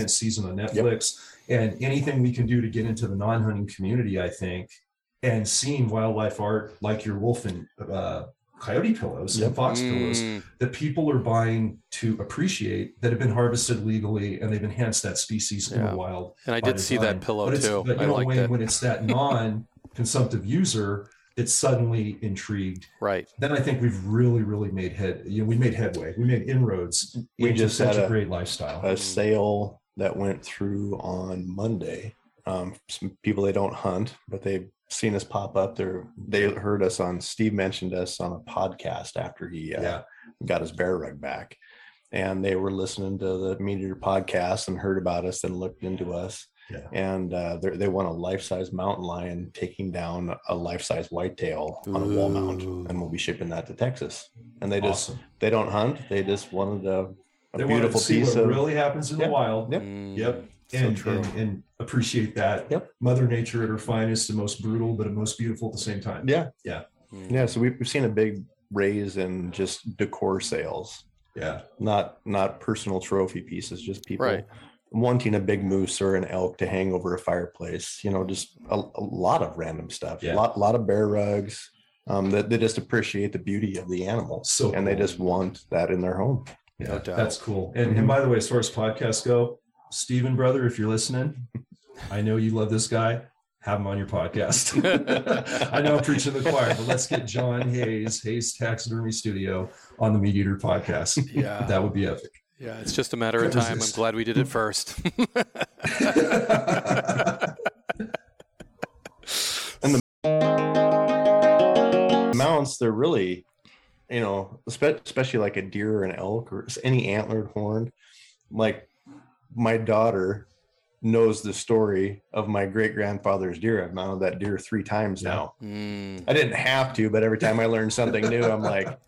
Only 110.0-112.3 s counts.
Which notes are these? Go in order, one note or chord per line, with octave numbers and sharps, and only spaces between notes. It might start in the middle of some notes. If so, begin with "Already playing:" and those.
D#3
G#3 C4
D#3
G#3 C4
G#3
C4 D#4
G#3
C4 D#4
F#3
A#3 C#4
F#3
A#3 C#4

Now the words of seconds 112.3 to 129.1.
mounts, they're really, you know, especially like a deer or an elk or any antlered horn. Like my daughter knows the story of my great grandfather's deer. I've mounted that deer three times now. Mm. I didn't have to, but every time I learn something new, I'm like,